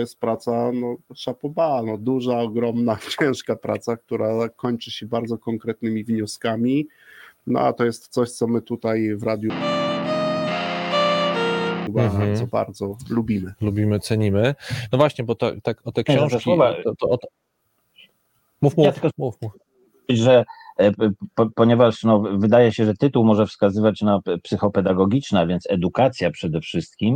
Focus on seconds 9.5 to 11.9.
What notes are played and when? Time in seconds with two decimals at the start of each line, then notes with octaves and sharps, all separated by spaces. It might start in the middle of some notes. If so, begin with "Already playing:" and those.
Already playing: D3 F3 A3 C4 E4
9.61 D5
10.05 D#5
10.47 F3 G#3 C4 F4
10.91 D5
11.34 A#4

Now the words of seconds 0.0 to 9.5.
jest praca no, szapoba, no, duża, ogromna, ciężka praca, która kończy się bardzo konkretnymi wnioskami. No a to jest coś, co my tutaj w radiu